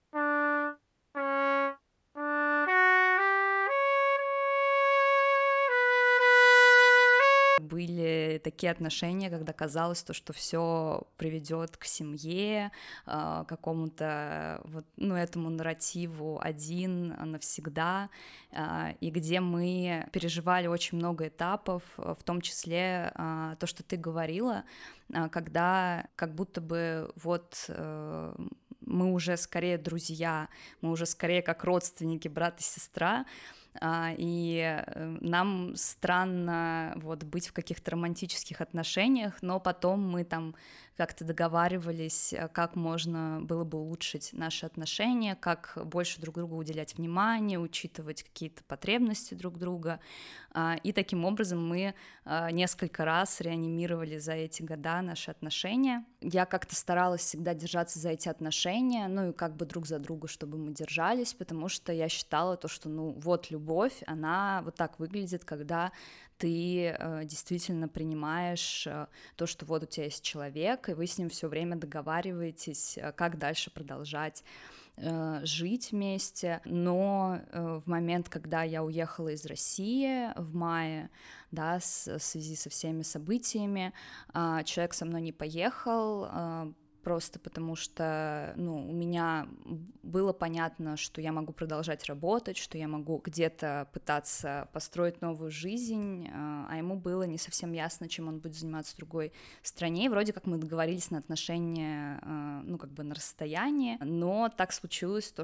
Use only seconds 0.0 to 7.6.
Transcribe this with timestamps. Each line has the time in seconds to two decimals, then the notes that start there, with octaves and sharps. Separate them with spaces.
0.15 D4
1.16 C#4
2.17 D4
2.67 F#4
3.18 G4
3.68 C#5
4.18 C#5
5.68 B4
6.20 B4
7.20 C#5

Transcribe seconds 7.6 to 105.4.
были такие отношения, когда казалось то, что все приведет к семье, а, какому-то вот, ну, этому нарративу один навсегда, и где мы переживали очень много этапов, в том числе то, что ты говорила, а, когда как будто бы вот э, мы уже скорее друзья, мы уже скорее как родственники, брат и сестра, а, и э, нам странно вот быть в каких-то романтических отношениях, но потом мы там как-то договаривались, э, как можно было бы улучшить наши отношения, как больше друг другу уделять внимание, учитывать какие-то потребности друг друга, а, и таким образом мы а, несколько раз реанимировали за эти года наши отношения. Я как-то старалась всегда держаться за эти отношения, ну и как бы друг за друга, чтобы мы держались, потому что я считала то, что ну вот любовь любовь, она вот так выглядит, когда ты э, действительно принимаешь э, то, что вот у тебя есть человек, и вы с ним все время договариваетесь, э, как дальше продолжать жить вместе. Но в момент, когда я уехала из России в мае, да, в связи со всеми событиями, э, человек со мной не поехал, э, просто потому что, ну, у меня было понятно, что я могу продолжать работать, что я могу где-то пытаться построить новую жизнь, а, а ему было не совсем ясно, чем он будет заниматься в другой стране. И вроде как мы договорились на отношения, а, ну, как бы на расстоянии, но так случилось то,